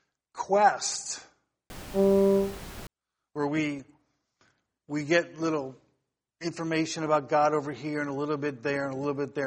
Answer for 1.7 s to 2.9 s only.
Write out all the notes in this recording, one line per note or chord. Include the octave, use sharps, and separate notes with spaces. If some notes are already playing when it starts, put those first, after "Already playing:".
G3